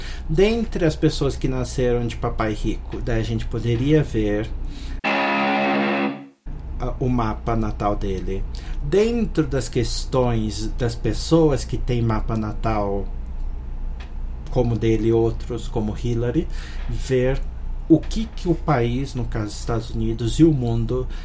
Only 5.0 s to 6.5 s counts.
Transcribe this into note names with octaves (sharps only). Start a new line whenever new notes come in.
C#2 C#3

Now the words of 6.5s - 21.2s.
o mapa natal dele. Dentro das questões das pessoas que têm mapa natal, como dele e outros, como Hillary, ver o que, que o país, no caso Estados Unidos e o mundo,